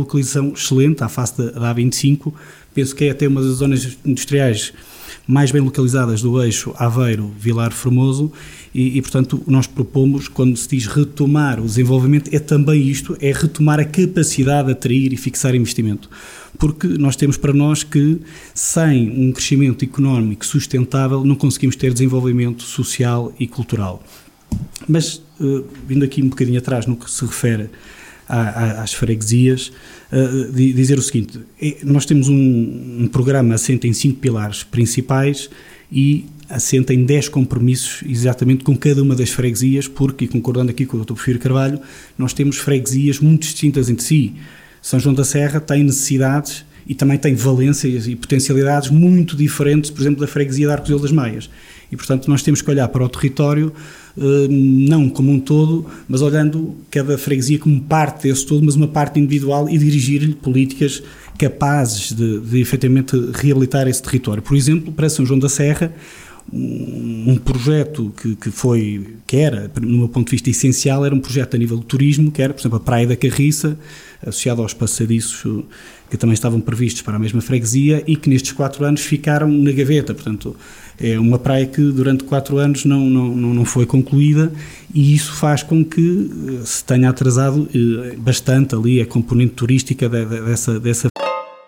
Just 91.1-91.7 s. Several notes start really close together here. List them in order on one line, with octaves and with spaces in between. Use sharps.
A5 C#5 D#5 C5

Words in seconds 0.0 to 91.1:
localização excelente à face da, da A25, penso que é até uma das zonas industriais mais bem localizadas do eixo Aveiro-Vilar Formoso e, e, portanto, nós propomos, quando se diz retomar o desenvolvimento, é também isto, é retomar a capacidade de atrair e fixar investimento. Porque nós temos para nós que, sem um crescimento económico sustentável, não conseguimos ter desenvolvimento social e cultural. Mas, uh, vindo aqui um bocadinho atrás no que se refere às freguesias, uh, dizer o seguinte: é, nós temos um, um programa assente em cinco pilares principais e assenta em 10 compromissos exatamente com cada uma das freguesias, porque, concordando aqui com o Dr. Porfírio Carvalho, nós temos freguesias muito distintas entre si. São João da Serra tem necessidades e também tem valências e potencialidades muito diferentes, por exemplo, da freguesia de Arcos das Maias. E, portanto, nós temos que olhar para o território eh, não como um todo, mas olhando cada freguesia como parte desse todo, mas uma parte individual e dirigir-lhe políticas capazes de, de efetivamente reabilitar esse território. Por exemplo, para São João da Serra, um projeto que, que foi, que era, no meu ponto de vista, essencial, era um projeto a nível do turismo, que era, por exemplo, a Praia da Carriça, associado aos passadiços que também estavam previstos para a mesma freguesia e que nestes quatro anos ficaram na gaveta. Portanto, é uma praia que durante quatro anos não, não, não foi concluída e isso faz com que eh, se tenha atrasado eh, bastante ali a componente turística dessa, dessa